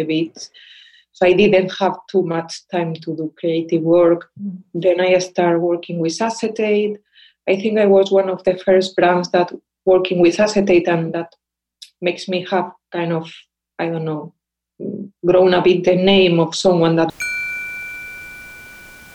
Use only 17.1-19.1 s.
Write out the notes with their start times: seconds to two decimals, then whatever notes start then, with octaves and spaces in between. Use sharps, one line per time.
17.20 F#6 D7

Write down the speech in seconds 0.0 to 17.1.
beads. So I didn't have too much time to do creative work. Mm. Then I started working with acetate. I think I was one of the first brands that working with acetate and that makes me have kind of, I don't know, grown a bit the name of someone that